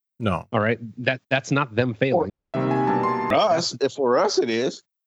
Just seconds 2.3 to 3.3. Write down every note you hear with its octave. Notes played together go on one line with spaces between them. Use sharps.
C3 D#3 G3 A#3 E5
G#5
B2 G3 A#3 D4 A5
C6